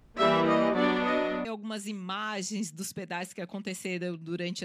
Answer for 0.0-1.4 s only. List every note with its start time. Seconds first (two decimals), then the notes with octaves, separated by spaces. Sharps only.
0.16 E3 G3 A#3 E5
0.46 D#5
0.74 F#3 B3 D4 D5
1.04 D#5